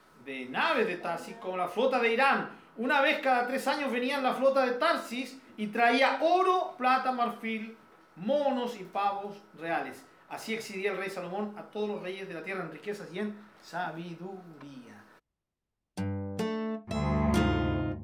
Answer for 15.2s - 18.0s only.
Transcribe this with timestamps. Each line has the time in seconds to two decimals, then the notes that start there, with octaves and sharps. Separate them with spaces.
15.97 G2
16.39 A3 A4
16.91 D2 G2 E5
17.34 C3 D#4 F4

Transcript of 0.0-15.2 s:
de naves de Tarsis, como la flota de Irán. Una vez cada tres años venían la flota de Tarsis y traía oro, plata, marfil, monos y pavos reales. Así exhibía el rey Salomón a todos los reyes de la tierra en riquezas y en sabiduría.